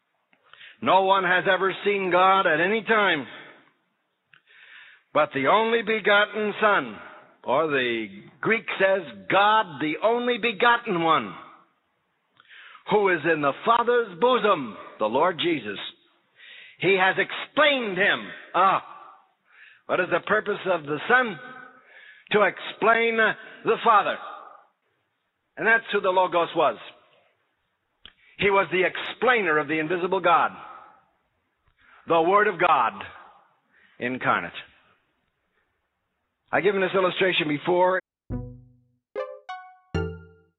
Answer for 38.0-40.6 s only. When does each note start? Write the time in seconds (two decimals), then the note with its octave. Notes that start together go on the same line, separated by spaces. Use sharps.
38.30 G1 B2 B3
39.16 G#4 C5 D5
39.49 F#5 C#6
39.94 F2 E3 G4 A4 F6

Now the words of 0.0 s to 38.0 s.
No one has ever seen God at any time, but the only begotten Son, or the Greek says God, the only begotten one, who is in the Father's bosom, the Lord Jesus. He has explained him. Ah, what is the purpose of the Son? To explain the Father. And that's who the Logos was. He was the explainer of the invisible God. The Word of God incarnate. I've given this illustration before.